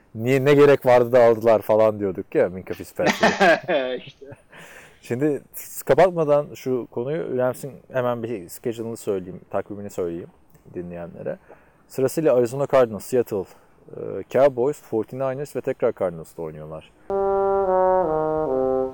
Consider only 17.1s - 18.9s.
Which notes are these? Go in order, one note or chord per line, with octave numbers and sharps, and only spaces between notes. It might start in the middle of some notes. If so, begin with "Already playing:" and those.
Already playing: G3
F#3
D#3
C3